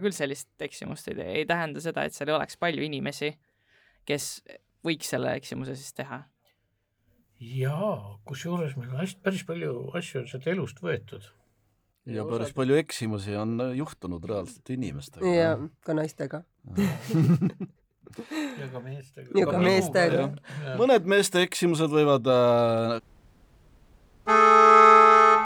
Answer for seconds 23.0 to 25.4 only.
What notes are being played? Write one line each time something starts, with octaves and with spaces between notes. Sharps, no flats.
A3 G#4 A4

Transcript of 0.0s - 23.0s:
küll sellist eksimust ei tee, ei tähenda seda, et seal ei oleks palju inimesi, kes võiks selle eksimuse siis teha. jaa, kusjuures meil on hästi, päris palju asju on sealt elust võetud. ja päris palju eksimusi on juhtunud reaalselt inimestega. ja ka naistega. ja ka meestega. ja ka meestega. mõned meeste eksimused võivad äh,